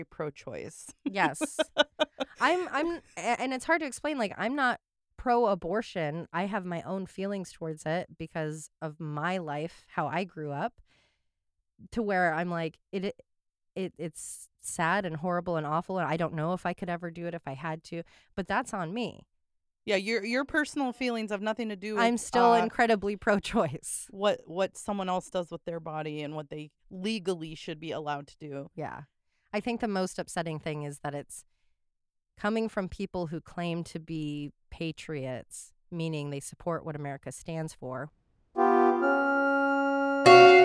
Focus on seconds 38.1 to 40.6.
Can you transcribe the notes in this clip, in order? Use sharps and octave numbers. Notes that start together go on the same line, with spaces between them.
B3 F4 G4
C#4 F6
F#4 F5